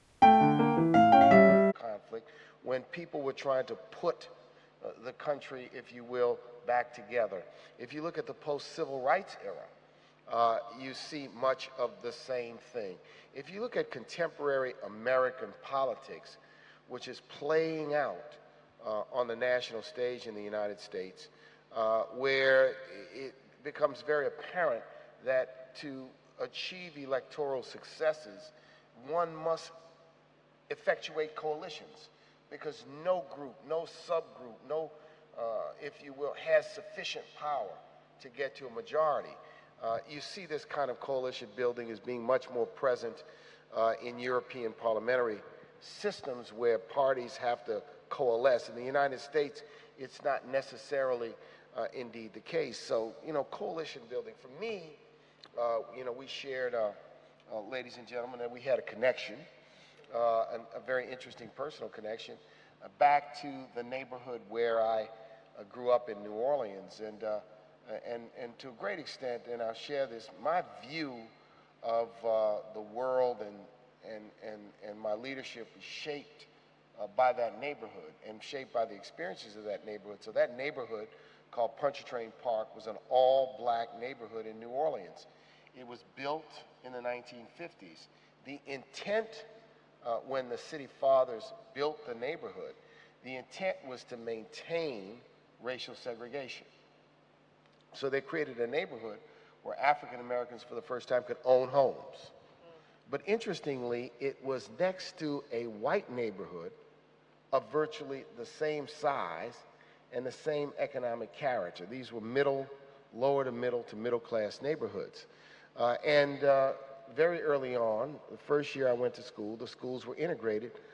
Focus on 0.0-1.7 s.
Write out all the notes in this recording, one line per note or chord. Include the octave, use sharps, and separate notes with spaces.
A3 G5
D3
A#3
E3
A2 F5
C#4 G5
F5
G3 E5
G3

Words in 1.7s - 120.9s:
conflict when people were trying to put uh, the country, if you will, back together. If you look at the post civil rights era, uh, you see much of the same thing. If you look at contemporary American politics, which is playing out uh, on the national stage in the United States, uh, where it becomes very apparent that to achieve electoral successes, one must effectuate coalitions because no group, no subgroup, no, uh, if you will, has sufficient power to get to a majority. Uh, you see this kind of coalition building as being much more present uh, in European parliamentary systems where parties have to coalesce. In the United States, it's not necessarily uh, indeed the case. So, you know, coalition building, for me, uh, you know, we shared, uh, ladies and gentlemen, that we had a connection a, a, very interesting personal connection back to the neighborhood where I grew up in New Orleans. And, uh, and, and to a great extent, and I'll share this, my view of uh, the world and, and, and, and my leadership is shaped uh, by that neighborhood and shaped by the experiences of that neighborhood. So that neighborhood called Pontchartrain Park was an all-black neighborhood in New Orleans. It was built in the 1950s. The intent uh, when the city fathers built the neighborhood, the intent was to maintain racial segregation. So they created a neighborhood where African Americans for the first time could own homes. But interestingly, it was next to a white neighborhood of virtually the same size and the same economic character. These were middle, lower to middle to middle class neighborhoods. Uh, and uh, very early on, the first year I went to school, the schools were integrated,